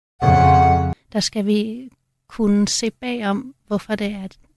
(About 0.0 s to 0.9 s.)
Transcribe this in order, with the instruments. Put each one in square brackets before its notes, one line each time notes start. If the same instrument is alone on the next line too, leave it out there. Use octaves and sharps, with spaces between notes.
[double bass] F2 C#3 [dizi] F#5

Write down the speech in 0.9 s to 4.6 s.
der skal vi kunne se bagom, hvorfor det er, at,